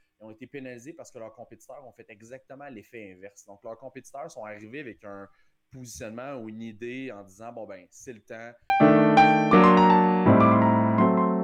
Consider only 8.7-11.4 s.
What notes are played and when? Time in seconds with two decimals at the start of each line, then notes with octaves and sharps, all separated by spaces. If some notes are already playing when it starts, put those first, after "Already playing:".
Already playing: G5
8.80 D#3 A3 D4
9.17 G5
9.51 F#3 A#3 D4 D6
9.64 C6
9.77 A#5
9.90 A5
10.26 A2 G3 C4 D#4
10.40 D6
10.51 C6
10.62 A#5
10.98 F#3 A3 C4 C6
11.17 C6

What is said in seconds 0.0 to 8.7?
ont été pénalisées parce que leurs compétiteurs ont fait exactement l'effet inverse. Donc, leurs compétiteurs sont arrivés avec un positionnement ou une idée en disant, bon, ben, c'est le temps,